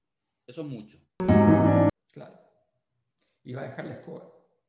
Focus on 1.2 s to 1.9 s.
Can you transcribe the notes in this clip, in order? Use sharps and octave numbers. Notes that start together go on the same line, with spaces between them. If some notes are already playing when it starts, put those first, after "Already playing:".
Already playing: F#3
G#2 C3
E3
D4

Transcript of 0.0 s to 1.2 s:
Eso es mucho.